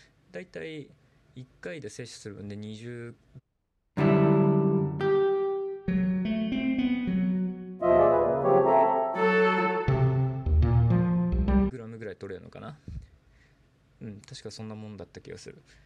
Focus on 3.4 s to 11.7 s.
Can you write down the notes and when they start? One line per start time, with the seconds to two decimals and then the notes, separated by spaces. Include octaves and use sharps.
3.97 F#2 D3 G3 E4
5.01 G4
5.88 F#3
6.25 A3
6.52 C4
6.78 B3
7.07 F#3
7.82 D#2 B2 F3 F4 D#5 E5
7.99 G#4 D5 E5
8.11 D#2 A#2 B4
8.24 C#3 A#3
8.44 C#3 F3 F#3 C4 G4 C#5
8.66 C4 A4 E5 A#5
9.16 F#3 A4
9.88 C3
10.46 D#2
10.62 A#2
10.90 F3
11.32 C2
11.48 G3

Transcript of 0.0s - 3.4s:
だいたい 1回で摂取する分で 20g